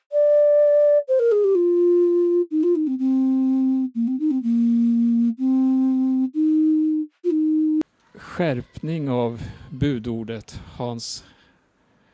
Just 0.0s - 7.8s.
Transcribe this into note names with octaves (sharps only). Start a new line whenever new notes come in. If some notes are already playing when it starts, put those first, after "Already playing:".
D5
C5
A#4
G#4
G4
F4
D#4
F4
D#4
C4
C4
A#3
C4
D#4
C4
A#3
C4
D#4
F4
D#4